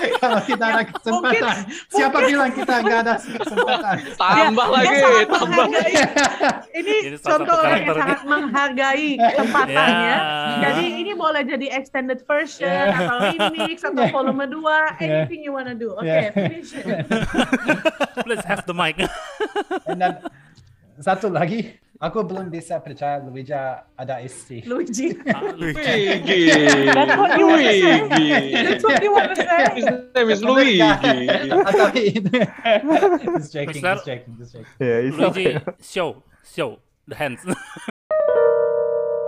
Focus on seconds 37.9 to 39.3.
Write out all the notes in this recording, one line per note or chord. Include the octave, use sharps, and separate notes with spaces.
D#5
D5
B4
A#4 D5